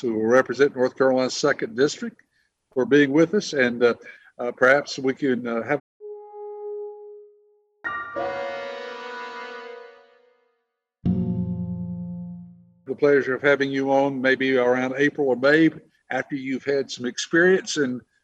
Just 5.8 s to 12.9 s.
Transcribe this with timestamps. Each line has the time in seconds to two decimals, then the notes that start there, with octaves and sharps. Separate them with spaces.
6.03 G#4
7.84 D6 F6 A#6
8.16 A#3 B3 B4 C#5 F5 F#5
11.05 F#2 A#2 F3 F#3 A#3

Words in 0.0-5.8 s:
who will represent North Carolina's second district, for being with us. And uh, uh perhaps we can uh, have